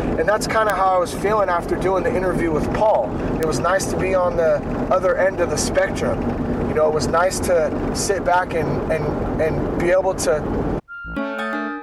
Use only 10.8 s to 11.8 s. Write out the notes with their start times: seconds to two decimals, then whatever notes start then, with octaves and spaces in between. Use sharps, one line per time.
10.89 F6
11.05 A1
11.16 A3 C#4 C#5 G#5
11.39 F#5 G#5 D#6 G6 A6
11.53 D4 A#4 G#5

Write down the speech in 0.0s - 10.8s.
And that's kind of how I was feeling after doing the interview with Paul. It was nice to be on the other end of the spectrum. You know, it was nice to sit back and and and be able to